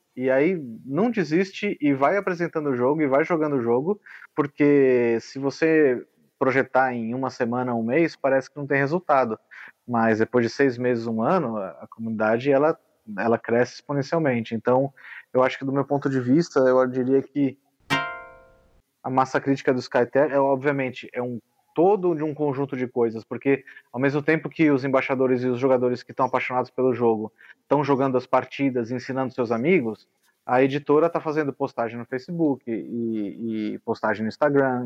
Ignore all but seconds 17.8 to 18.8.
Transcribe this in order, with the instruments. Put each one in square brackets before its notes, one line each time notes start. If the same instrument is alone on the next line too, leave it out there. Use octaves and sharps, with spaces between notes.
[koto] E4 A#4 C5 F5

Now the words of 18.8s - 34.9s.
a massa crítica do Skyter é obviamente é um todo de um conjunto de coisas, porque ao mesmo tempo que os embaixadores e os jogadores que estão apaixonados pelo jogo estão jogando as partidas, ensinando seus amigos, a editora está fazendo postagem no Facebook e, e postagem no Instagram.